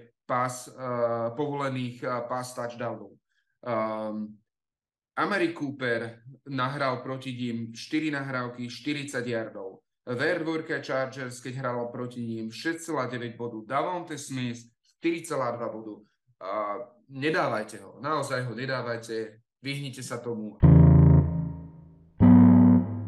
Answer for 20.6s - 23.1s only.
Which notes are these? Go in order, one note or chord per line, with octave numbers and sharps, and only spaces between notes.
E2 C#3 E3
G#2 F#3 B3